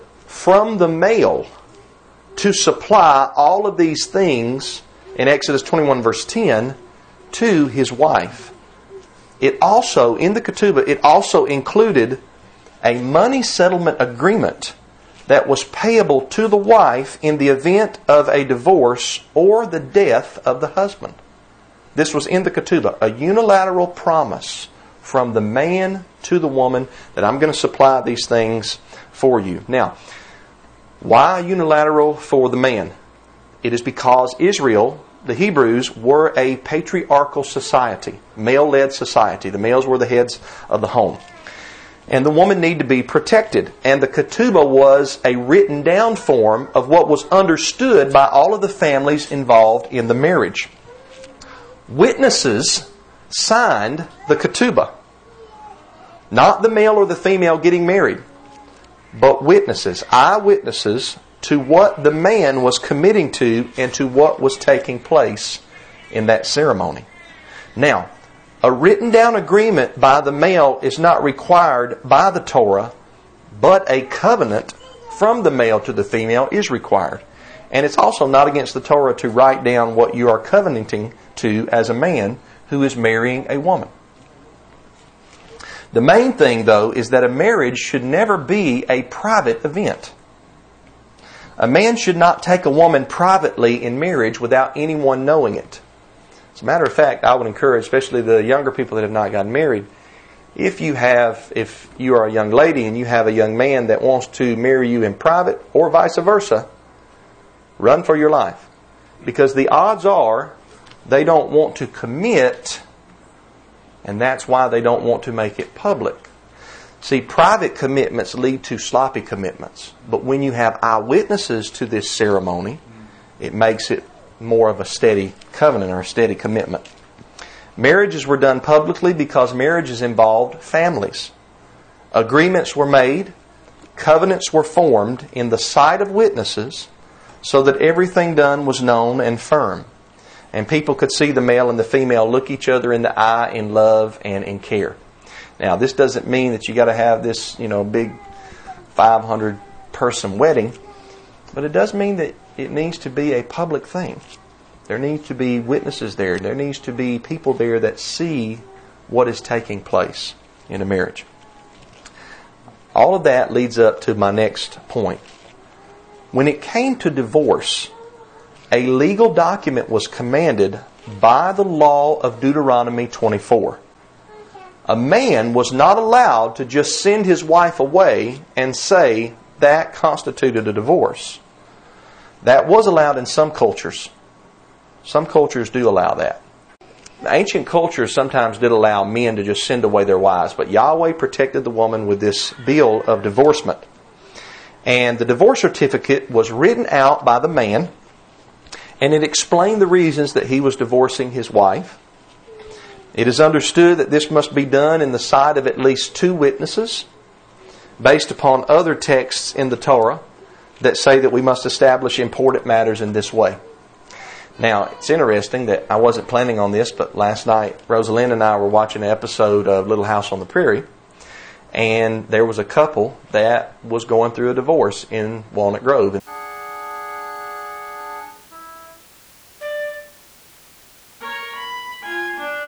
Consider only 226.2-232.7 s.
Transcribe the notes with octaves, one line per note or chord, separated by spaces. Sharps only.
D4 G#4 F#5
E4
D5
A#4 C#5
B5
F4 G#5
D4